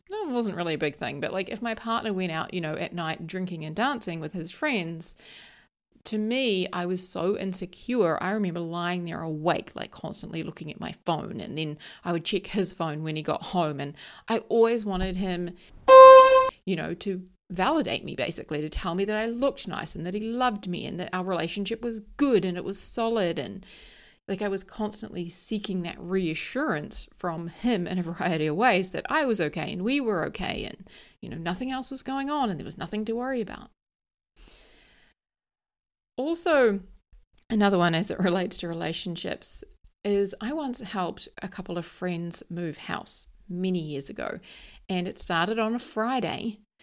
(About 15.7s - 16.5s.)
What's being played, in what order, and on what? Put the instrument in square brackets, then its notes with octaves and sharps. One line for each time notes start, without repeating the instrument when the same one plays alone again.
[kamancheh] C5